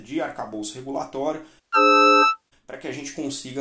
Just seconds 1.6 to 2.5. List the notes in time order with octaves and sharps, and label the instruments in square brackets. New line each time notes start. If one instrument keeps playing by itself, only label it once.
[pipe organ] D4 G#4 C5 [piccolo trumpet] E6